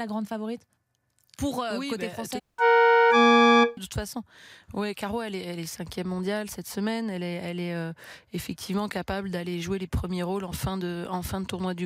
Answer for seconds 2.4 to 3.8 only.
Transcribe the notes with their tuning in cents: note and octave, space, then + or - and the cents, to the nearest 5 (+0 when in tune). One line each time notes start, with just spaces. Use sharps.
A#4 +0 F#5 +0
A#3 +20 G#5 +0 D6 -15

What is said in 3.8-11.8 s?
de toute façon. Oui, Caro, elle est, elle est cinquième mondiale cette semaine. Elle est, elle est euh, effectivement capable d'aller jouer les premiers rôles en fin de, en fin de tournoi du